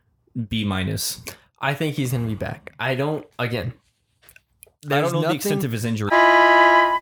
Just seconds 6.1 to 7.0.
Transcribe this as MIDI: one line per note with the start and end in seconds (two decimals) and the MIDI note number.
6.12 6.96 64
6.12 6.96 65
6.12 6.96 75
6.12 6.96 80
6.12 6.96 83